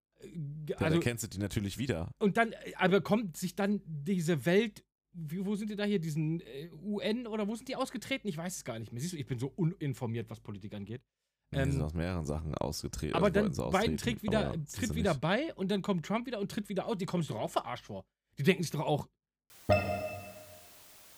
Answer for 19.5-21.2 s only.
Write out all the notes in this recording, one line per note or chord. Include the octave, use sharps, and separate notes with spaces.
G2 D#5 F5 E7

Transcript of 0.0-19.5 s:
äh, ja, Also, da kennst du die natürlich wieder. und dann, aber kommt sich dann diese Welt. Wie, wo sind die da hier? Diesen äh, UN oder wo sind die ausgetreten? Ich weiß es gar nicht mehr. Siehst du, ich bin so uninformiert, was Politik angeht. die sind Ähm, aus mehreren Sachen ausgetreten. aber also dann Biden austreten, trägt wieder, ja, tritt wieder nicht. bei und dann kommt Trump wieder und tritt wieder aus. Die kommen sich doch auch verarscht vor. Die denken sich doch auch,